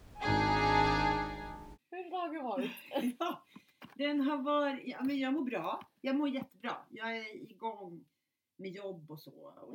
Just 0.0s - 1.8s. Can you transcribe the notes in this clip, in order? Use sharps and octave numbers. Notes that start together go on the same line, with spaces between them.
G#1 D4 D#4 G#4 G#5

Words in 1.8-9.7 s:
Hur har dagen varit? Ja, den har varit, ja, men jag mår bra. Jag mår jättebra. Jag är igång med jobb och så. Och